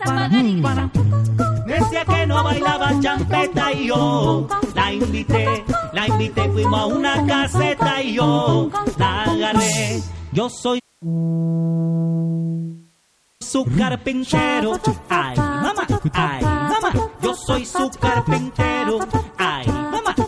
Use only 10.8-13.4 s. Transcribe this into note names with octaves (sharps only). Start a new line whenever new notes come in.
E3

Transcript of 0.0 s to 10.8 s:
apagar y grita. Que no bailaba champeta y yo la invité, la invité, fuimos a una caseta y yo la agarré. Yo soy